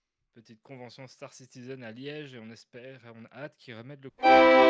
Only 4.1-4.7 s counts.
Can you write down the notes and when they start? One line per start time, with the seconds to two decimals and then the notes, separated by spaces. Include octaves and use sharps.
4.23 C4 E4 G4 G5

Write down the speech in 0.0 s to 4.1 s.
Petite convention Star Citizen à Liège et on espère, on a hâte qu'ils remettent le